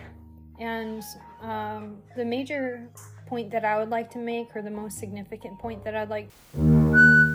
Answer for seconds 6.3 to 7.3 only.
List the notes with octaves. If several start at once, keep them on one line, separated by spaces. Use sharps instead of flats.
D#2
F#6